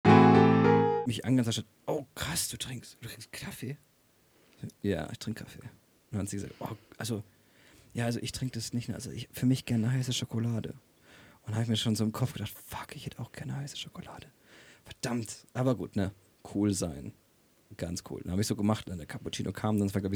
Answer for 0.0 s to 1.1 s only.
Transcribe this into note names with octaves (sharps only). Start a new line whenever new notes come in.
A2 E3 A3 C4 F#4 G#4
G4 A4
G#4 A#4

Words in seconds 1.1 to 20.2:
mich an und sagt, oh krass, du trinkst, du trinkst Kaffee? Ja, ich trinke Kaffee. Und dann hat sie gesagt, oh, also, ja, also ich trinke das nicht, also ich, für mich gerne heiße Schokolade. Und habe ich mir schon so im Kopf gedacht, fuck, ich hätte auch gerne heiße Schokolade. Verdammt. Aber gut, ne? Cool sein. Ganz cool. Dann habe ich so gemacht. Dann der Cappuccino kam, dann war, glaube